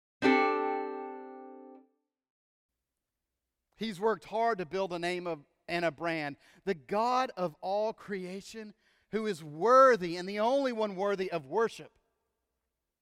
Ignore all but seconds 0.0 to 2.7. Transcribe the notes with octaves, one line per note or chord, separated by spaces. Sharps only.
C4 D4 G4 A4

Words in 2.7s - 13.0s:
He's worked hard to build a name of, and a brand. The God of all creation, who is worthy and the only one worthy of worship